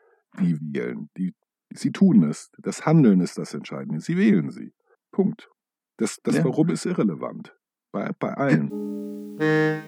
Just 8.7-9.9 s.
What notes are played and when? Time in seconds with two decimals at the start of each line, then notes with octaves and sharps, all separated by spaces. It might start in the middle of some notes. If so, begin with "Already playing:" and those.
Already playing: G#3 D4 G#4
9.40 D#3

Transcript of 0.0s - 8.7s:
die wählen. Die, sie tun es. Das Handeln ist das Entscheidende. Sie wählen sie. Punkt. Das, das Ja. Warum ist irrelevant. Bei, bei allen.